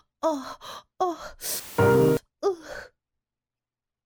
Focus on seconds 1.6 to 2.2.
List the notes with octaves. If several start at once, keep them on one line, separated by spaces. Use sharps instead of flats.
C2 A#4
C3 D#3